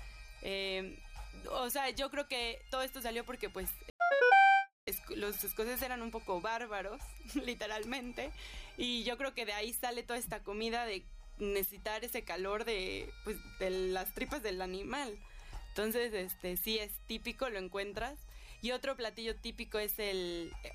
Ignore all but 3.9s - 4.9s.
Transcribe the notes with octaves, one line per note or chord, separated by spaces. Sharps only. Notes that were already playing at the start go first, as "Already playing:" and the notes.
F5
C#5
B4
G5